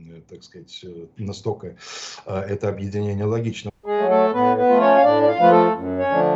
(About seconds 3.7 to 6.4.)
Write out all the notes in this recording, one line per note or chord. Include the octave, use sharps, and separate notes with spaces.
G#3 G#4
F#3 A3
A3 A4
A2 B3 B4
B3 B4
F3 A3 F4
C#4 C#5
F5
A2 D4 D5
D5
F4 F5
F3 A3 F4 B4
A3 A4
F#2
C#4 C#5
D3 F3 A3 D4